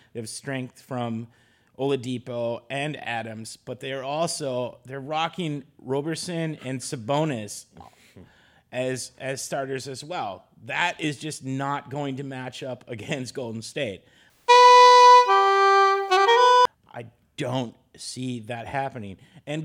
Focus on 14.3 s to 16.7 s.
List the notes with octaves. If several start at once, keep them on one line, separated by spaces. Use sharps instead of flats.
B4
G4
F#4
G4
A#4
B4